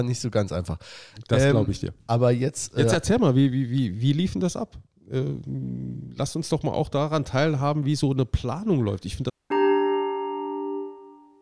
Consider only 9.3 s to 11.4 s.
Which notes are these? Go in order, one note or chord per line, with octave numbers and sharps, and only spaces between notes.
D4 G4 A#5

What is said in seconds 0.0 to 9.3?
nicht so ganz einfach. Das Ähm, glaube ich dir. Aber jetzt, Jetzt äh, erzähl mal, wie, wie, wie, wie liefen das ab? Äh, lass uns doch mal auch daran teilhaben, wie so eine Planung läuft. Ich finde